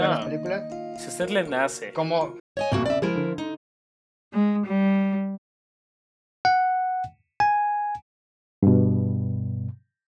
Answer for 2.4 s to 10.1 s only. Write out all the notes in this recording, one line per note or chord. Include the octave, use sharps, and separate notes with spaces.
C#5 D#5 G#5
C2 F2 B2 A3 A#3 F#4
C#3 D5 E5
F3 G#3 E4 A#4
D3
D#4
G#3
G3
F#5
G#5
G2 B2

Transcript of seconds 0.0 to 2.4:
vean no. las películas. Si usted le nace, Como,